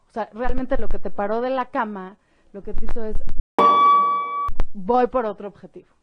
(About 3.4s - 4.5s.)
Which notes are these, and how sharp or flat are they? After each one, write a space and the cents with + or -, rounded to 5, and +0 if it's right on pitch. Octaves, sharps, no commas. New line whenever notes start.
D6 -45